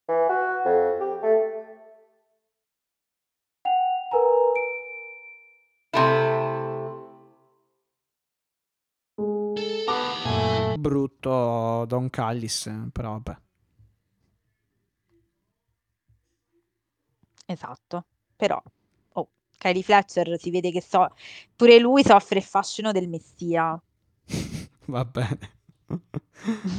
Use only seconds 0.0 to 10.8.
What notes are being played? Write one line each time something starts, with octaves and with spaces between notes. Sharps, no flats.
E3
F#4
F2
G4
A3
F#5 G5 F7
A#4 B4 G#5 A#5
D7
C3 A3 E4
G#3
A4
B3 G4 A#4 F#5 A5 D6
F#2 A#2 A3 E4 G#5